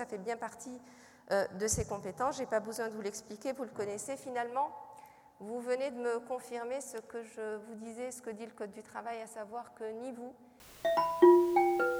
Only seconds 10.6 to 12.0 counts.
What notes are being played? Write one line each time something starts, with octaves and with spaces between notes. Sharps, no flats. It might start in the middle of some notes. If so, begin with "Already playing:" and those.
E5
B5
F4
G5
B4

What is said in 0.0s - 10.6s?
fait bien partie euh, de ses compétences. Je n'ai pas besoin de vous l'expliquer, vous le connaissez finalement. Vous venez de me confirmer ce que je vous disais, ce que dit le Code du travail, à savoir que ni vous,